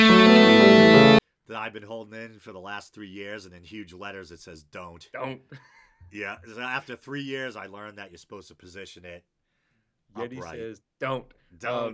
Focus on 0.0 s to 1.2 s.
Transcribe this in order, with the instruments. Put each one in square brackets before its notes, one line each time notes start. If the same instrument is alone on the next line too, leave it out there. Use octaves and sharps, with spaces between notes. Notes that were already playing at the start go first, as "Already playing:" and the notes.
Already playing: [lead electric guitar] A3
[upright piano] F#3
B3
A2
G3
E3
C#3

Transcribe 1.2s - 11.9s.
that I've been holding in for the last three years, and in huge letters it says "Don't." Don't. Yeah. So after three years, I learned that you're supposed to position it Yeti upright. says don't. Don't.